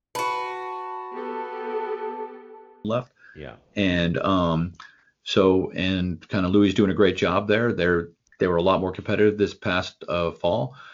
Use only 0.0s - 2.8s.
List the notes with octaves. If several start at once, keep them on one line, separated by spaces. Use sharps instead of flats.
F#4 B4 A5
B3 G4 A4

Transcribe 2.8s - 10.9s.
left Yeah. and um, so and kind of Louis doing a great job there. They're they were a lot more competitive this past uh, fall,